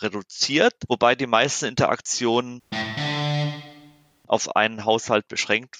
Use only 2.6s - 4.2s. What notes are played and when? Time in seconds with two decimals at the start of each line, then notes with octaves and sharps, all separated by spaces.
2.72 A2
2.97 D3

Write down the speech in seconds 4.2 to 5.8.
auf einen Haushalt beschränkt